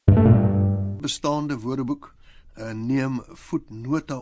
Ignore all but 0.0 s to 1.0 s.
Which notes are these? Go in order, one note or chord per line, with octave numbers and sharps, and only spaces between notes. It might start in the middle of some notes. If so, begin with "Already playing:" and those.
G2
A3
A#2
G2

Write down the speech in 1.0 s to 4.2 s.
bestaande woordeboek uh, neem voetnota